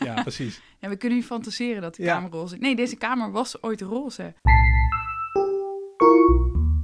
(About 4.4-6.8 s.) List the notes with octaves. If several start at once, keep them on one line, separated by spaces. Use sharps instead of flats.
B1 A2 A5 B6 C7
E6
G4
E4 F4 A#4 C#6
B1
D#2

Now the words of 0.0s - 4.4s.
Ja, precies. Ja, we kunnen nu fantaseren dat de kamer roze is. Nee, deze kamer was ooit roze.